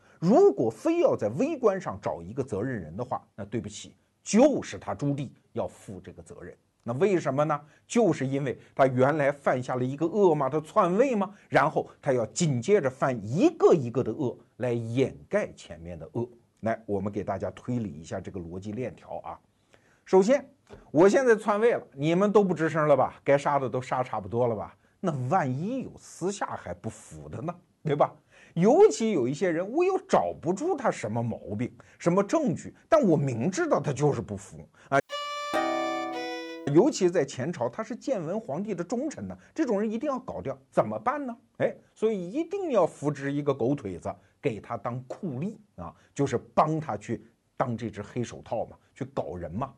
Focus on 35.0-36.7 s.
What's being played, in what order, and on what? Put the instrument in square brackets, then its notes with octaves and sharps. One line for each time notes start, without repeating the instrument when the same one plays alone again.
[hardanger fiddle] D5
[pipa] C3 D#5 [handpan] E4 [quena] F#5
[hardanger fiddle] B4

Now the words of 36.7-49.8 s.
尤其在前朝，他是建文皇帝的忠臣呢，这种人一定要搞掉，怎么办呢？哎，所以一定要扶植一个狗腿子给他当酷吏啊，就是帮他去当这只黑手套嘛，去搞人嘛。